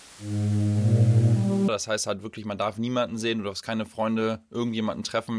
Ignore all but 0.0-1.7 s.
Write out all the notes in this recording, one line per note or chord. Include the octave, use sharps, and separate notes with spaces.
G#2
A#2
G3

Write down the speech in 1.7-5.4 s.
Das heißt halt wirklich, man darf niemanden sehen, du darfst keine Freunde, irgendjemanden treffen.